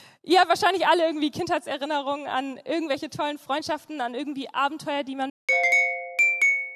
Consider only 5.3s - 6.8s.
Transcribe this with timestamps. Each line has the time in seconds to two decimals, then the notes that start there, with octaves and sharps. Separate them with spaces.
5.49 C5 F5 C#7
5.64 C7
5.72 C#7
6.19 D7
6.42 C#7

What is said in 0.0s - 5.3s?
Ihr habt wahrscheinlich alle irgendwie Kindheitserinnerungen an irgendwelche tollen Freundschaften, an irgendwie Abenteuer, die man